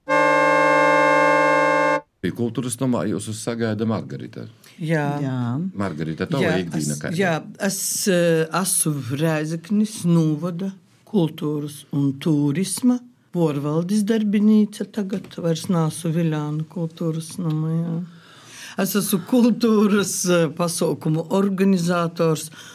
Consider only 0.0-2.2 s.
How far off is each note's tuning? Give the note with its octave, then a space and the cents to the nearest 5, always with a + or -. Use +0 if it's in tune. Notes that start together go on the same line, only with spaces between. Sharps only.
D#3 +0 D4 +0 C5 +35